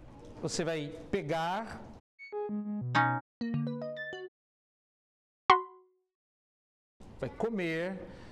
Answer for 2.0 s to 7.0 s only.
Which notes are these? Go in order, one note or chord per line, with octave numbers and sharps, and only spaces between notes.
C#7
G#4
G#3
G#3
B2
C#4 D#4
A#3
D3
B4
D#5
A6
F#4
F#4 B5 C6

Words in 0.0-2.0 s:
Você vai pegar,